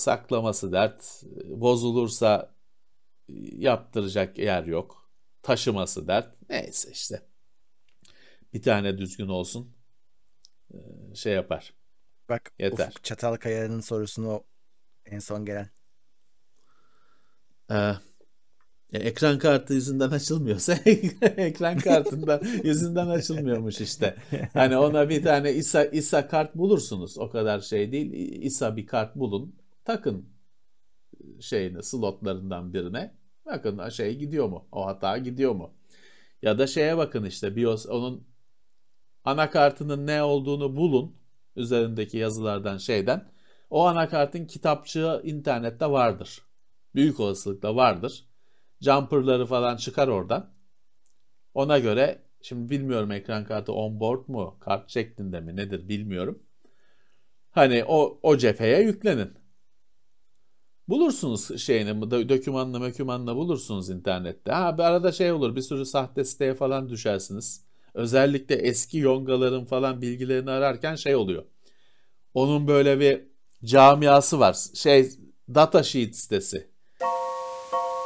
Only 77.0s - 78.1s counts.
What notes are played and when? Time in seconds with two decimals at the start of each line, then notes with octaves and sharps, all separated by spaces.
77.01 C5 F5 A#5 C#6
77.72 C5 F5 A#5 C#6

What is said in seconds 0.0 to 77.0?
Saklaması dert. Bozulursa yaptıracak yer yok. Taşıması dert. Neyse işte. Bir tane düzgün olsun. Ee, şey yapar. Bak Yeter. Ufuk Çatalkaya'nın sorusunu en son gelen. Ee, ekran kartı yüzünden açılmıyorsa ekran kartında yüzünden açılmıyormuş işte. Hani ona bir tane ISA, ISA kart bulursunuz. O kadar şey değil. ISA bir kart bulun. Takın şeyini slotlarından birine. Bakın şey gidiyor mu? O hata gidiyor mu? Ya da şeye bakın işte BIOS onun anakartının ne olduğunu bulun üzerindeki yazılardan şeyden. O anakartın kitapçığı internette vardır. Büyük olasılıkla vardır. Jumper'ları falan çıkar oradan. Ona göre şimdi bilmiyorum ekran kartı onboard mu, kart şeklinde mi nedir bilmiyorum. Hani o, o cepheye yüklenin. Bulursunuz şeyini, dokümanla mökümanla bulursunuz internette. Ha bir arada şey olur bir sürü sahte siteye falan düşersiniz. Özellikle eski yongaların falan bilgilerini ararken şey oluyor. Onun böyle bir camiası var. Şey datasheet sitesi.